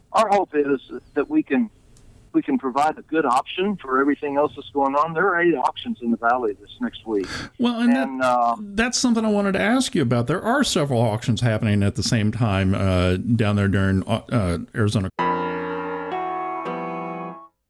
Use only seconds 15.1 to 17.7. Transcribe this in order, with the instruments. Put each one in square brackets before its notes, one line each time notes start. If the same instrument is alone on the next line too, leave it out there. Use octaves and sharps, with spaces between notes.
[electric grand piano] F2 [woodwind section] C#4 D4 A#4 [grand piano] B5
[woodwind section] E4 G#5 C#6 [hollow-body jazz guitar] F#4
[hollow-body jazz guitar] F3 G3 B3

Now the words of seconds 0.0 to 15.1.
our hope is that we can. We can provide a good option for everything else that's going on. There are eight auctions in the valley this next week, Well, and, and that, uh, that's something I wanted to ask you about. There are several auctions happening at the same time uh, down there during uh, Arizona